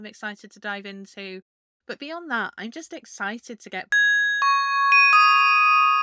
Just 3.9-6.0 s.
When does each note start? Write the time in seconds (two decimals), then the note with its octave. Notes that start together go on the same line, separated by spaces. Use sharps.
3.92 G#6
4.42 C#6
4.92 D#7
5.13 D#6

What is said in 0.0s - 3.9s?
I'm excited to dive into. But beyond that, I'm just excited to get